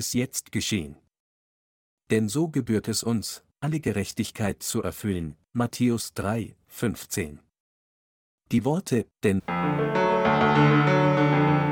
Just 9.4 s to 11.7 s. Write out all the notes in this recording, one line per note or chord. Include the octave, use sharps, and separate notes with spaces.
F2
D3
A3
F#3
A3
D2
D2
D3
D3
F#3
D3
D3
F2
D3